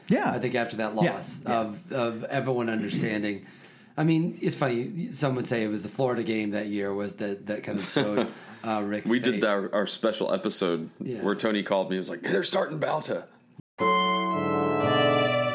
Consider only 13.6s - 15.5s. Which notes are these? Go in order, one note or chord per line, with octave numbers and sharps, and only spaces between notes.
F#3 E4 A4 C6
G#2 D3 E5
B2 D5 D#5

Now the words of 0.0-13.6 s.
Yeah. I think after that Yeah, loss yeah. of of everyone understanding. I mean, it's funny. Some would say it was the Florida game that year was that that kind of showed uh, Richt's We did fate. that, our special episode Yeah. where Tony called me. He was like, "They're starting Bauta."